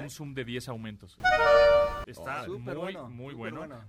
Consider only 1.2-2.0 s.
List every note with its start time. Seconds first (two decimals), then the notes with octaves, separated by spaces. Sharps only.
1.25 F#5
1.32 D#5
1.38 A#4
1.45 D5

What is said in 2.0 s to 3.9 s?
Está Oh, súper muy, bueno, muy bueno, bueno.